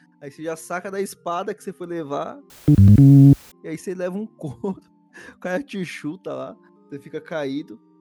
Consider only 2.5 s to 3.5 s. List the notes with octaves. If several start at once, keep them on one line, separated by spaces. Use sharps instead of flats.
D3
G2
G#2
C#3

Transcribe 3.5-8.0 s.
E aí você leva um couro. O cara te chuta lá. Você fica caído.